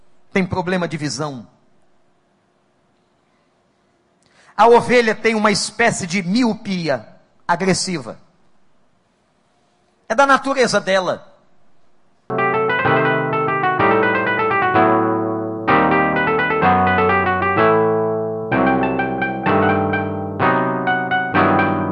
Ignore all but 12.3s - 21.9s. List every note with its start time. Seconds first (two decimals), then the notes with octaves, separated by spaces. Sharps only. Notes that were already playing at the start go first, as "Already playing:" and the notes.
Already playing: C3 F#3 A3
12.38 G4
12.54 A4
12.69 B4
12.79 C5
12.85 C3 D#3 A3 B4
12.96 C5
13.05 B4
13.33 A4
13.48 G4
13.63 F#4
13.79 A2 G3 D#4 G4
13.91 A4
14.03 B4
14.15 C5
14.27 B4
14.39 A4
14.51 G4
14.62 F#4
14.74 A2 F#3 B3 E4
15.68 D#2 D#3 G3 C4 D#4 G4
15.91 G4
16.16 B4
16.27 A4
16.39 B4
16.50 A4
16.62 F#2 F#3 B3 C5
16.87 B4
16.98 A4
17.09 G4
17.26 F#4
17.42 G4
17.56 A2 E3 A3 E4 E5
18.52 C2 C3 F#3 G5
18.67 G5
18.83 A5
18.99 G5
19.22 G5
19.46 G2 D#3 A3 A5
19.62 F#5
19.69 G5
19.93 G5
20.40 C3 F#3 B3 D#4
20.87 F#5
21.11 F#5
21.34 G2 D#3 F#3 B3 E4 G5
21.59 G5